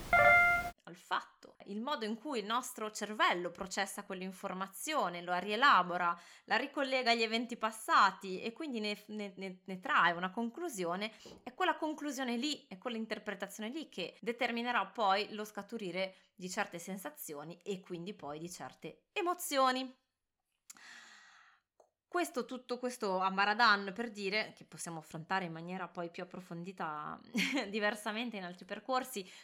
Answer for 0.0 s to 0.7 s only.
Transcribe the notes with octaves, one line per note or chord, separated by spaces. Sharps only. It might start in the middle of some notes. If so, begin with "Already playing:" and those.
F5
D5
F5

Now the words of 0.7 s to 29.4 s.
al fatto, il modo in cui il nostro cervello processa quell'informazione, lo rielabora, la ricollega agli eventi passati e quindi ne, ne, ne, trae una conclusione, è quella conclusione lì, è quell'interpretazione lì che determinerà poi lo scaturire di certe sensazioni e quindi poi di certe emozioni. Questo, tutto questo Amaradan per dire che possiamo affrontare in maniera poi più approfondita diversamente in altri percorsi,